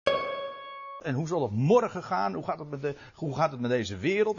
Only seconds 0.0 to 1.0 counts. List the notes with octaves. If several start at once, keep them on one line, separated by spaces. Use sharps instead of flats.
C#5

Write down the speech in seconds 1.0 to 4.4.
En hoe zal het morgen gaan? Hoe gaat het met, de, hoe gaat het met deze wereld?